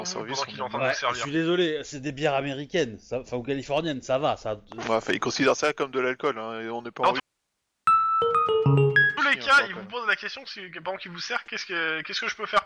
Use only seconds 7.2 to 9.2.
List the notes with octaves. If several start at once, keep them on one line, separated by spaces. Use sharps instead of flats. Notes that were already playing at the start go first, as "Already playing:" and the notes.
E6
A#4
D#6
A4
C#3
G#4
G#6